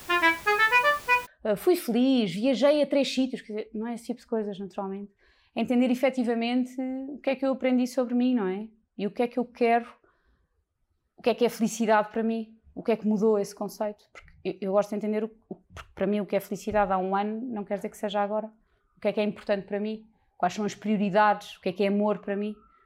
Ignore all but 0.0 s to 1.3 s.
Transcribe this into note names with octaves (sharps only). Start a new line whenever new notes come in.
F4
E4
G#4
A4
B4
D5
B4